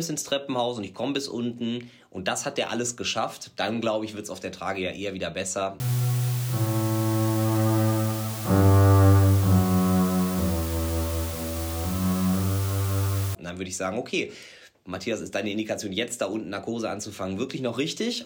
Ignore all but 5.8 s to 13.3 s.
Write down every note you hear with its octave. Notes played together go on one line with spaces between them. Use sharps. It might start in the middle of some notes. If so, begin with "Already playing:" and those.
Already playing: B2
A2
G2
F#2
E2
E2
F#2
G2